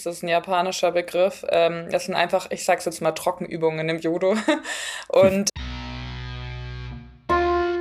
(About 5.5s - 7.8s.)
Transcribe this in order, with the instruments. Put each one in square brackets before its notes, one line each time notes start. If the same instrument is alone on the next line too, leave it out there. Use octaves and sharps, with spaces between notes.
[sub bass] B1 [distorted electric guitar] B2 A#5
[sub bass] D2 [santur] F4 [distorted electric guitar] F#4 C6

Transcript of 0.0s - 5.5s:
das ist ein japanischer Begriff. Ähm, das sind einfach, ich sag's jetzt mal, Trockenübungen im Judo. Und